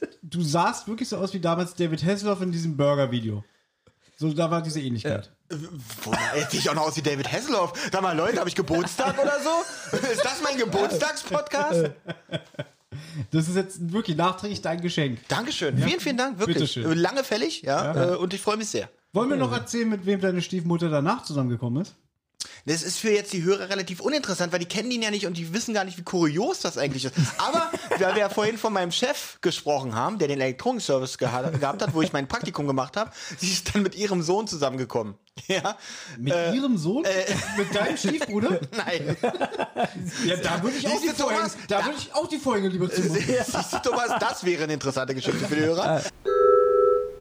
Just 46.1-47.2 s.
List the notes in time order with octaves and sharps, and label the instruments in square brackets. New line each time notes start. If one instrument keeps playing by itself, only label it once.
[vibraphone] G4 G#4 B4 E6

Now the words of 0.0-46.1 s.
Du sahst wirklich so aus wie damals David Hasselhoff in diesem Burger-Video. So, da war diese Ähnlichkeit. Boah, jetzt sehe ich auch noch aus wie David Hasselhoff. Sag mal, Leute, habe ich Geburtstag oder so? Ist das mein Geburtstagspodcast? Das ist jetzt wirklich nachträglich dein Geschenk. Dankeschön. Vielen, vielen Dank. Wirklich. Bitteschön. Lange fällig, ja. Äh, Und ich freue mich sehr. Wollen wir noch erzählen, mit wem deine Stiefmutter danach zusammengekommen ist? Das ist für jetzt die Hörer relativ uninteressant, weil die kennen ihn ja nicht und die wissen gar nicht, wie kurios das eigentlich ist. Aber weil wir ja vorhin von meinem Chef gesprochen haben, der den Elektronikservice geha gehabt hat, wo ich mein Praktikum gemacht habe, sie ist dann mit ihrem Sohn zusammengekommen. Ja. Mit Äh, ihrem Sohn? mit deinem Stiefbruder? Nein. Ja, da würde ich auch die Thomas? da würde ich auch die Vorhänge lieber zumachen. Siehst du, Thomas, das wäre eine interessante Geschichte für die Hörer.